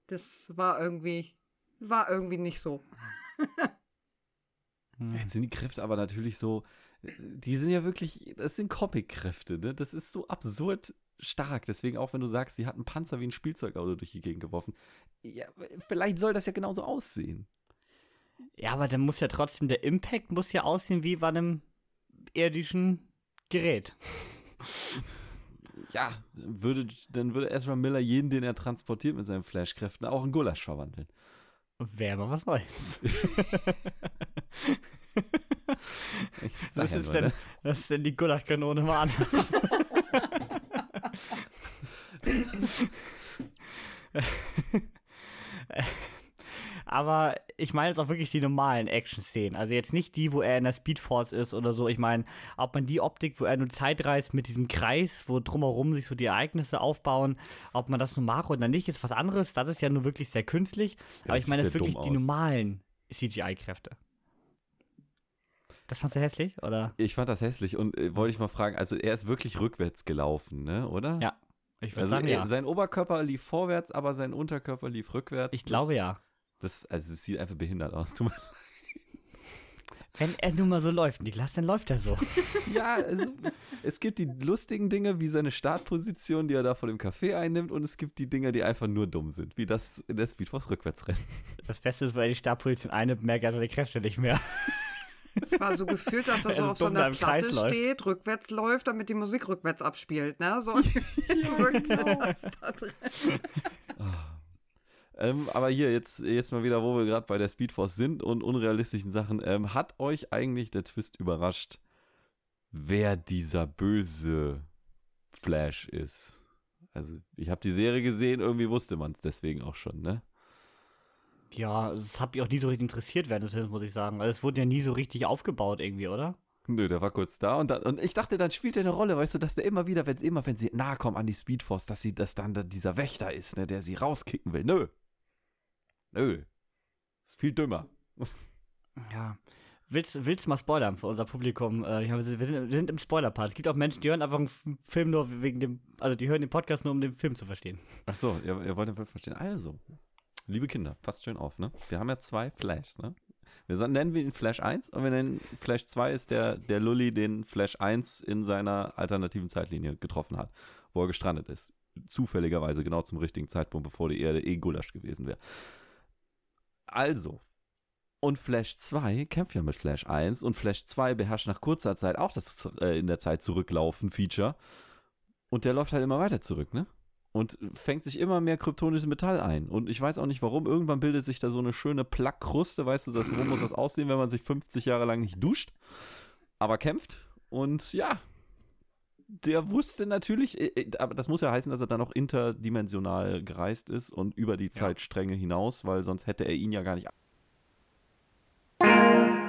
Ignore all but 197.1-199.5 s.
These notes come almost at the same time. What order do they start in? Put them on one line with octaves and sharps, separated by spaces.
F4 G#3 A#3 A#4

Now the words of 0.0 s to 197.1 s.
Das war irgendwie, war irgendwie nicht so. Jetzt sind die Kräfte aber natürlich so, die sind ja wirklich, das sind Comic-Kräfte, ne? Das ist so absurd stark. Deswegen auch, wenn du sagst, sie hat einen Panzer wie ein Spielzeugauto durch die Gegend geworfen. Ja, vielleicht soll das ja genauso aussehen. Ja, aber dann muss ja trotzdem, der Impact muss ja aussehen wie bei einem irdischen Gerät. Ja, würde, dann würde Ezra Miller jeden, den er transportiert mit seinen Flashkräften, auch in Gulasch verwandeln. Wäre mal was sag Was ja ist, nur, denn, ne? ist denn die Gulaschkanone mal anders? Aber ich meine jetzt auch wirklich die normalen Action-Szenen. Also jetzt nicht die, wo er in der Speedforce ist oder so. Ich meine, ob man die Optik, wo er nur Zeit reist mit diesem Kreis, wo drumherum sich so die Ereignisse aufbauen, ob man das nun mag oder nicht, ist was anderes. Das ist ja nur wirklich sehr künstlich. Aber das ich meine jetzt wirklich die normalen CGI-Kräfte. Das fandst du hässlich, oder? Ich fand das hässlich und äh, wollte ich mal fragen, also er ist wirklich rückwärts gelaufen, ne, oder? Ja. Ich würde Also sagen, er, ja. sein Oberkörper lief vorwärts, aber sein Unterkörper lief rückwärts. Ich glaube ja. Das, also es sieht einfach behindert aus. Tut mir Wenn er nun mal so läuft, Niklas, dann läuft er so. Ja, also, es gibt die lustigen Dinge, wie seine Startposition, die er da vor dem Café einnimmt, und es gibt die Dinge, die einfach nur dumm sind, wie das in der Speedforce Rückwärtsrennen. Das Beste ist, weil die Stabposition eine merkt er seine Kräfte nicht mehr. Es war so gefühlt, dass er so Also auf so einer im Kreis Platte läuft. steht, rückwärts läuft, damit die Musik rückwärts abspielt, ne? So wirkte das da drin. Ähm, aber hier, jetzt, jetzt mal wieder, wo wir gerade bei der Speedforce sind und unrealistischen Sachen. Ähm, hat euch eigentlich der Twist überrascht, wer dieser böse Flash ist? Also, ich habe die Serie gesehen, irgendwie wusste man es deswegen auch schon, ne? Ja, das hat mich auch nie so richtig interessiert während des Films, muss ich sagen. Also es wurde ja nie so richtig aufgebaut irgendwie, oder? Nö, der war kurz da und, dann, und ich dachte, dann spielt er eine Rolle, weißt du, dass der immer wieder, wenn sie immer, wenn sie nahe kommen an die Speedforce, dass sie, dass dann da dieser Wächter ist, ne, der sie rauskicken will. Nö. Nö. Ist viel dümmer. Ja. Willst, willst du mal spoilern für unser Publikum? Äh, wir, sind, wir sind im Spoiler-Part. Es gibt auch Menschen, die hören einfach einen Film nur wegen dem, also die hören den Podcast nur, um den Film zu verstehen. Ach so, ihr, ihr wollt den Film verstehen. Also, liebe Kinder, passt schön auf, ne? Wir haben ja zwei Flashs, ne? Wir nennen wir ihn Flash 1 und wir nennen Flash 2 ist der, der Lully, den Flash 1 in seiner alternativen Zeitlinie getroffen hat, wo er gestrandet ist. Zufälligerweise genau zum richtigen Zeitpunkt, bevor die Erde eh Gulasch gewesen wäre. Also, und Flash 2 kämpft ja mit Flash 1 und Flash 2 beherrscht nach kurzer Zeit auch das äh, in der Zeit zurücklaufen Feature. Und der läuft halt immer weiter zurück, ne? Und fängt sich immer mehr kryptonisches Metall ein. Und ich weiß auch nicht warum. Irgendwann bildet sich da so eine schöne Plackkruste. Weißt du, das, so muss das aussehen, wenn man sich 50 Jahre lang nicht duscht, aber kämpft. Und ja, der wusste natürlich, äh, äh, aber das muss ja heißen, dass er dann noch interdimensional gereist ist und über die Zeitstränge hinaus, weil sonst hätte er ihn ja gar nicht